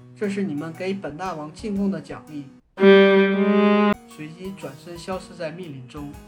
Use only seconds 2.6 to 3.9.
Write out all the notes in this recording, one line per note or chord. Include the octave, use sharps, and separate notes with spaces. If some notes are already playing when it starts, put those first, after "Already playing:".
G3
G#3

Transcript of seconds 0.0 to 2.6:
这是你们给本大王进贡的奖励。